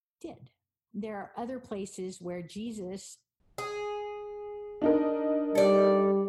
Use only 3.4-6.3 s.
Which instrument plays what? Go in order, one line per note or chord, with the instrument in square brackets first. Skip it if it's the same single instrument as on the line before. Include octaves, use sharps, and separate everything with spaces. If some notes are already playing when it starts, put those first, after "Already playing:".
[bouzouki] G#4
[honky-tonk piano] D4 D#4 A#4
[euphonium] G3 [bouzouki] A4 D5